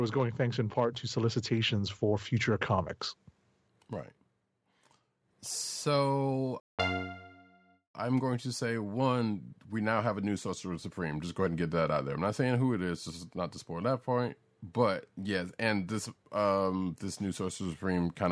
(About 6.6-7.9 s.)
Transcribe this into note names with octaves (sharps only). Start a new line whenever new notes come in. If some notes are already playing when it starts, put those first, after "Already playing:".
F#2 F5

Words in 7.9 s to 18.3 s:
I'm going to say one, we now have a new Sorcerer Supreme. Just go ahead and get that out there. I'm not saying who it is, just not to spoil that point. But yes, and this um this new Sorcerer Supreme kind